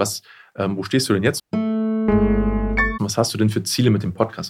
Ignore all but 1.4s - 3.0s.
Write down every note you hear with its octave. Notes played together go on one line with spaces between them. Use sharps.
A3
G1 G#3 E4
C#6 A6 C#7